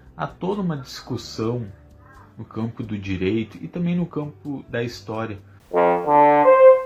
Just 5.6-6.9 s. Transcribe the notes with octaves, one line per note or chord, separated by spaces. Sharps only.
F2
D3
C5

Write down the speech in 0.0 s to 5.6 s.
Há toda uma discussão no campo do direito e também no campo da história